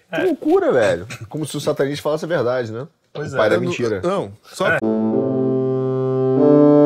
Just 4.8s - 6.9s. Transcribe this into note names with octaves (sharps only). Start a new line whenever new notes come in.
A2
C3
D3